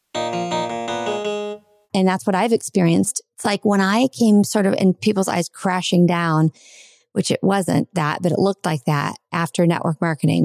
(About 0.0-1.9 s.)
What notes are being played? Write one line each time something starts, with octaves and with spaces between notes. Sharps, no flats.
A#2 D#4
F3
A#2 D#4
A#2
A#2 B3
G#3
G#3